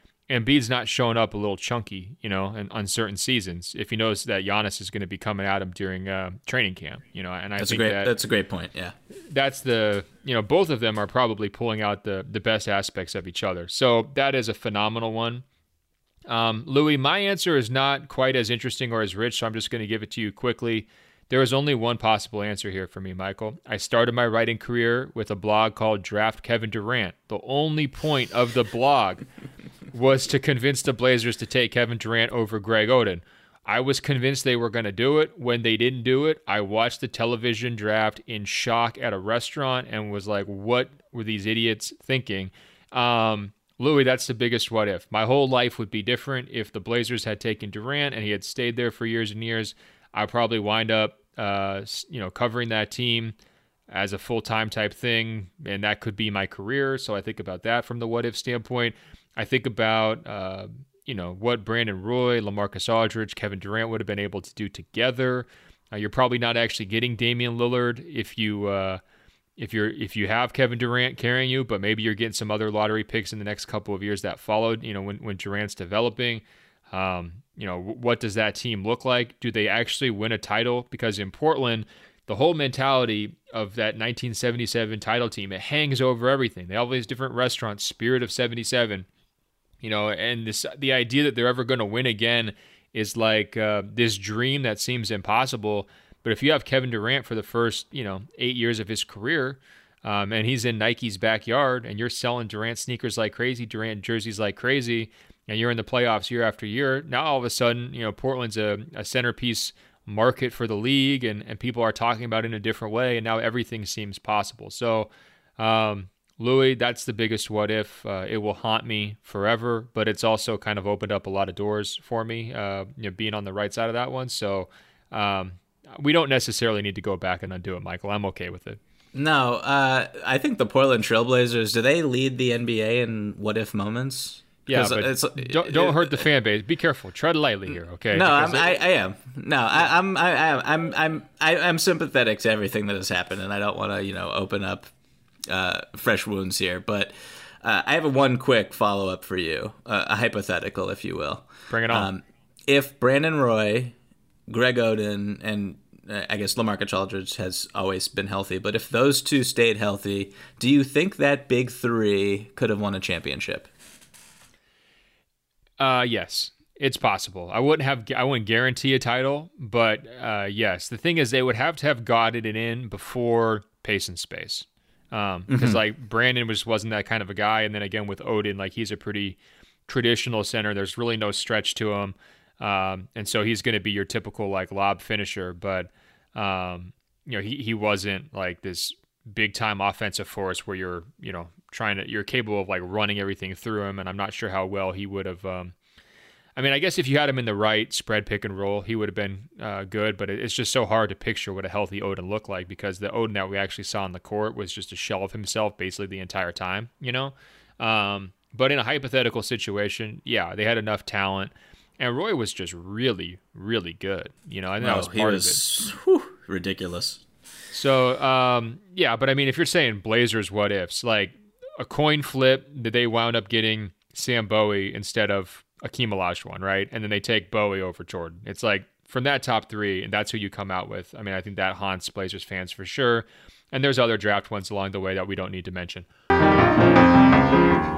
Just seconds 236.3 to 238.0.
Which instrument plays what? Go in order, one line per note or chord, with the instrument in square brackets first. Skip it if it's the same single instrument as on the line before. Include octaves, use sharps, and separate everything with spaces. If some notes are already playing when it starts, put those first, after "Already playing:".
Already playing: [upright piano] F2 G4
D#3 G3
G4
A#1 F4
D#4
A#2 F3 D#4
C#4
F2 C4
C3 G3
C#2
C#3 F3
D#2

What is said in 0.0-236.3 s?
Embiid's not showing up a little chunky, you know, in uncertain seasons if he knows that Giannis is going to be coming at him during uh, training camp, you know. And I that's think a great, that that's a great point. Yeah, that's the you know both of them are probably pulling out the the best aspects of each other. So that is a phenomenal one. Um, Louis, my answer is not quite as interesting or as rich, so I'm just going to give it to you quickly. There is only one possible answer here for me, Michael. I started my writing career with a blog called Draft Kevin Durant. The only point of the blog was to convince the Blazers to take Kevin Durant over Greg Oden. I was convinced they were going to do it. When they didn't do it, I watched the television draft in shock at a restaurant and was like, what were these idiots thinking? Um, Louis, that's the biggest what if. My whole life would be different if the Blazers had taken Durant and he had stayed there for years and years. I'd probably wind up, uh, you know, covering that team as a full time type thing, and that could be my career. So I think about that from the what if standpoint. I think about, uh, you know, what Brandon Roy, Lamarcus Aldridge, Kevin Durant would have been able to do together. Uh, you're probably not actually getting Damian Lillard if you uh, if you're if you have Kevin Durant carrying you, but maybe you're getting some other lottery picks in the next couple of years that followed. You know, when when Durant's developing, um, you know, what does that team look like? Do they actually win a title? Because in Portland, the whole mentality of that 1977 title team it hangs over everything. They have all these different restaurants, spirit of 77. You know, and this the idea that they're ever going to win again is like uh, this dream that seems impossible but if you have Kevin Durant for the first, you know, eight years of his career, um, and he's in Nike's backyard, and you're selling Durant sneakers like crazy, Durant jerseys like crazy, and you're in the playoffs year after year, now all of a sudden, you know, Portland's a, a centerpiece market for the league, and, and people are talking about it in a different way, and now everything seems possible. So, um, Louis, that's the biggest what if. Uh, it will haunt me forever, but it's also kind of opened up a lot of doors for me, uh, you know, being on the right side of that one. So, um, we don't necessarily need to go back and undo it, Michael. I'm okay with it. No, uh, I think the Portland Trailblazers. Do they lead the NBA in what if moments? Yeah, but it's, don't, don't hurt the fan base. Be careful. Tread lightly here, okay? No, I'm, I, I am. No, I, I'm. I, am. I'm. I'm. I, I'm sympathetic to everything that has happened, and I don't want to, you know, open up uh, fresh wounds here. But uh, I have a one quick follow up for you, uh, a hypothetical, if you will. Bring it on. Um, if Brandon Roy, Greg Oden, and uh, I guess Lamarcus Aldridge has always been healthy, but if those two stayed healthy, do you think that big three could have won a championship? Uh, yes, it's possible. I wouldn't have, I wouldn't guarantee a title, but uh, yes. The thing is, they would have to have gotten it in before pace and space, because um, mm-hmm. like Brandon was wasn't that kind of a guy, and then again with Oden, like he's a pretty traditional center. There's really no stretch to him, um, and so he's going to be your typical like lob finisher. But um, you know, he he wasn't like this big time offensive force where you're you know trying to you're capable of like running everything through him and i'm not sure how well he would have um, i mean i guess if you had him in the right spread pick and roll he would have been uh, good but it's just so hard to picture what a healthy oden looked like because the oden that we actually saw on the court was just a shell of himself basically the entire time you know um, but in a hypothetical situation yeah they had enough talent and roy was just really really good you know i think oh, that was part was, of it whew, ridiculous so um, yeah, but I mean, if you're saying Blazers, what ifs? Like a coin flip that they wound up getting Sam Bowie instead of Akeem Olajuwon, right? And then they take Bowie over Jordan. It's like from that top three, and that's who you come out with. I mean, I think that haunts Blazers fans for sure. And there's other draft ones along the way that we don't need to mention.